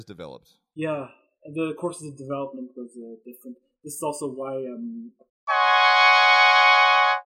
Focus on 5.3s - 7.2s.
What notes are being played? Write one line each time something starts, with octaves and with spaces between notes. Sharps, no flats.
C#5 D#5 F#5 G#5 C6 C#6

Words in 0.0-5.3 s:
developed. yeah, and the courses of development was uh, different. This is also why, um,